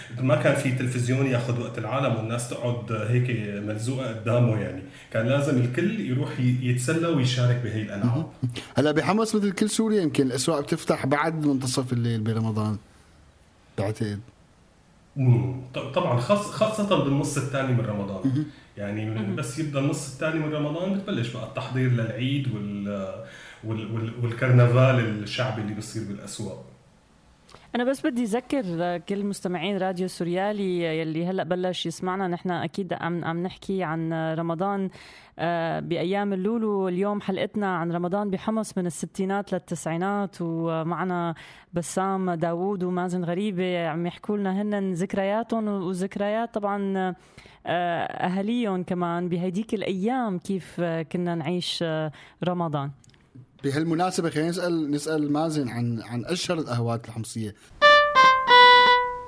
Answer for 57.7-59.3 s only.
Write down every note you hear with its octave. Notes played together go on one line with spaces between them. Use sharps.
D5
C5
B4